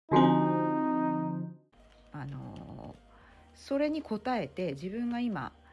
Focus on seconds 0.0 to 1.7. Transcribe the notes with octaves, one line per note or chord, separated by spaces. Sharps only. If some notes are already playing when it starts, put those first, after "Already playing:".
D3 F3 C4 D4 D#4 F#4 G#5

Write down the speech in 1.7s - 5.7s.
あのそれに答えて自分が今